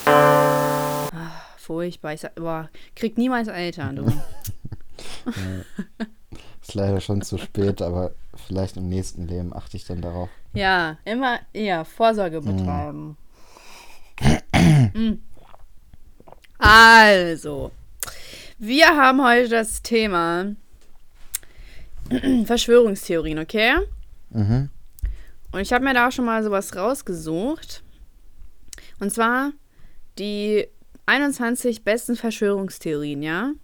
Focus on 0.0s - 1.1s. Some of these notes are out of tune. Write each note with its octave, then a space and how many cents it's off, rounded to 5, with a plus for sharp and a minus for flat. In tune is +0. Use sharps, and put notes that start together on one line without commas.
D3 +0 C4 -15